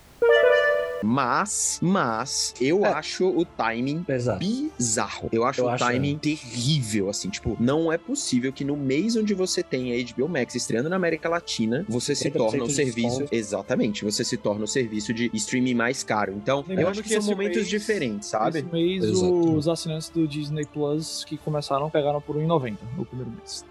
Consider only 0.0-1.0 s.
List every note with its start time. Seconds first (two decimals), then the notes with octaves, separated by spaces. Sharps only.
0.22 A#4
0.29 D5
0.36 E5
0.43 B4
0.50 D5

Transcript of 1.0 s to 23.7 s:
Mas, mas, eu é. acho o timing Exato. bizarro. Eu acho eu o acho, timing é. terrível, assim, tipo, não é possível que no mês onde você tem a HBO Max estreando na América Latina, você se torna o serviço. Exatamente, você se torna o serviço de streaming mais caro. Então, Lembrando eu acho que, que são momentos mês, diferentes, sabe? Esse mês, Exato. os assinantes do Disney Plus que começaram pegaram por 1,90 no primeiro mês.